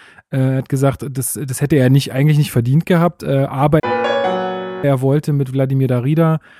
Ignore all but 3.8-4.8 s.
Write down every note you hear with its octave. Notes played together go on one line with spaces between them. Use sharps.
A#2 B4
C#5
F#3 F#5